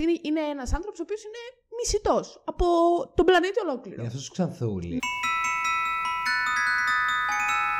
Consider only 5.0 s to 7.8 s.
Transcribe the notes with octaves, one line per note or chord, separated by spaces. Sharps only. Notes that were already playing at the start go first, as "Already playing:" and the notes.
B5 C#7 E7
E6 B6 D#7
B5 C#7 E7
E6 B6 D#7
E6
B5
F#6 A6 C#7
D#6
G#6 B6
F#6
B6
D#6 A6
D#6
G#5 C#7
D#7
E6 C#7 E7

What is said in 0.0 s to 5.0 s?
Είναι, είναι ένας άνθρωπος ο οποίος είναι μισητός από τον πλανήτη ολόκληρο. Είναι αυτός ο ξανθούλης.